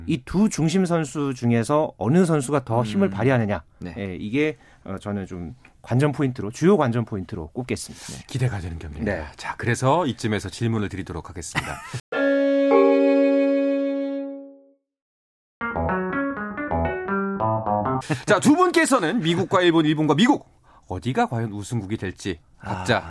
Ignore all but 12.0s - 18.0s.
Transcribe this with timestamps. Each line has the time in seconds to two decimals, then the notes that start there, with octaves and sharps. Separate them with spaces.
12.12 C#4 B4 D5 D#5
12.71 G4 A#4 G#5
15.61 A#3
15.76 E2
15.89 F#3
16.13 C#4
16.37 G#3
16.57 D4
16.71 E2
16.85 F#4
17.08 G3
17.40 A2
17.66 G#2
17.85 C3